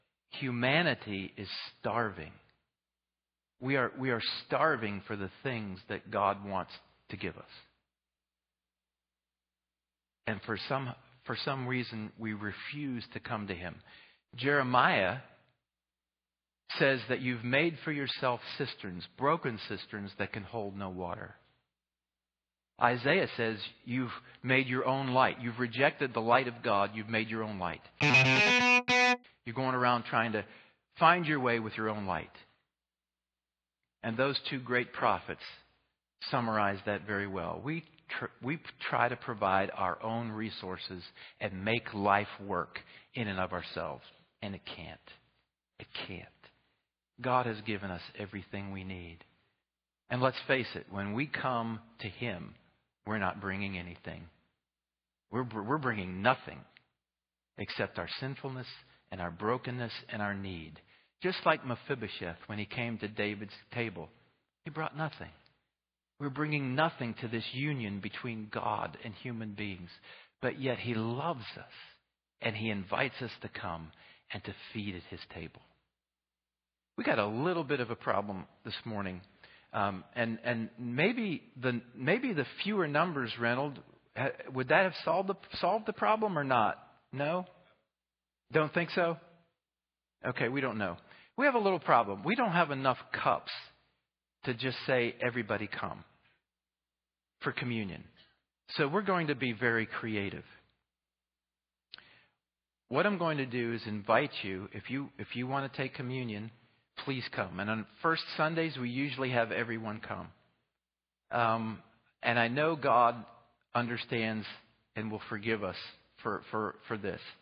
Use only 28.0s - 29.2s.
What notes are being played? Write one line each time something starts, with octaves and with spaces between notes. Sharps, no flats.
D3
B2
C3
C3
G#3
B3
B3
B3